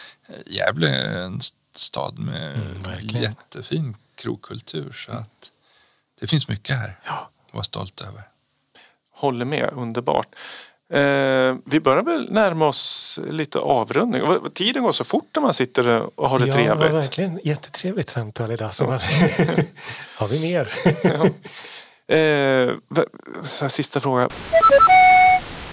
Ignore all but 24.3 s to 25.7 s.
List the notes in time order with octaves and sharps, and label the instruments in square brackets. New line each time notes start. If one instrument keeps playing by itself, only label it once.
[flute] E5
E6
C#5
E6
F#5